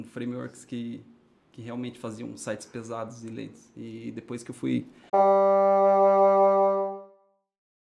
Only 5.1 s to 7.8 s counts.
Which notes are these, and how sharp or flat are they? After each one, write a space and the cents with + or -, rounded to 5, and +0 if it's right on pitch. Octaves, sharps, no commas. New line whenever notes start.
G3 +0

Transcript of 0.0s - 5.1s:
frameworks que, que realmente faziam sites pesados e lentos. E depois que eu fui